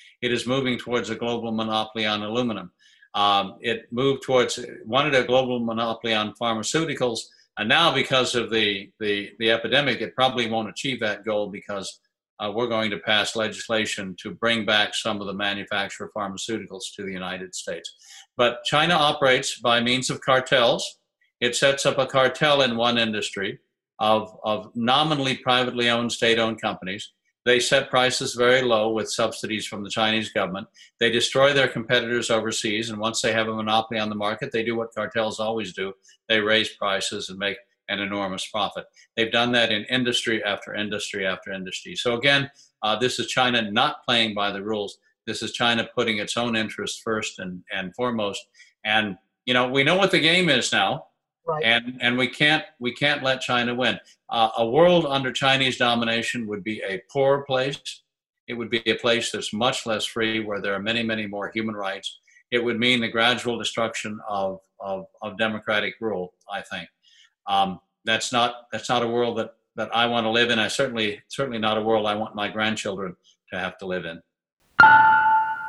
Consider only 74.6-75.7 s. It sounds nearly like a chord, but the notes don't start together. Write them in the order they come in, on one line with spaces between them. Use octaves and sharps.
F6 A5 F#6